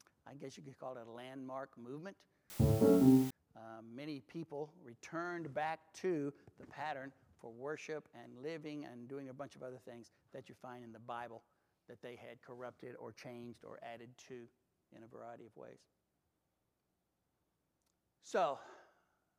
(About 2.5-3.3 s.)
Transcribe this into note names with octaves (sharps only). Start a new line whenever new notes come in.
A2
F#3 A3 C#4
C3